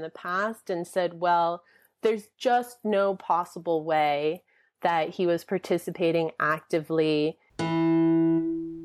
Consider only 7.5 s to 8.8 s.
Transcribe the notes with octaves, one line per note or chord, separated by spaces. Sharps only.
E3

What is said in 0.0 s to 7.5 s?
the past and said, well, there's just no possible way that he was participating actively